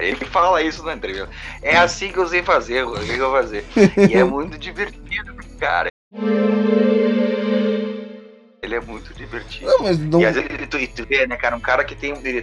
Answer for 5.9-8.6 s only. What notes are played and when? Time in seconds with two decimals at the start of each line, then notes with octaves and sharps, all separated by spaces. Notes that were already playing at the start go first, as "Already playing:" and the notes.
6.11 G#3 A#3 A4 C5 D5